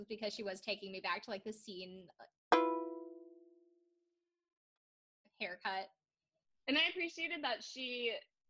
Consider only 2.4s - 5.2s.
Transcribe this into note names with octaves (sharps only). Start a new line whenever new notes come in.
E4 F4 B4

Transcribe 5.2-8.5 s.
haircut. And I appreciated that she